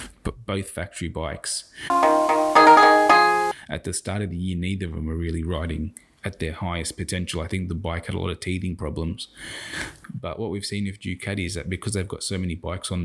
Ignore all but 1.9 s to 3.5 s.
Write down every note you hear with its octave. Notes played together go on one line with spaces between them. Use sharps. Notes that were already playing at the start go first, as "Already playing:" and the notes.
Already playing: C#4 F4
D#3
D#3
D#3 G#4
A#4
G#4
D#3
F3 G#4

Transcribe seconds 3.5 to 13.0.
at the start of the year, neither of them were really riding at their highest potential. I think the bike had a lot of teething problems. But what we've seen with Ducati is that because they've got so many bikes on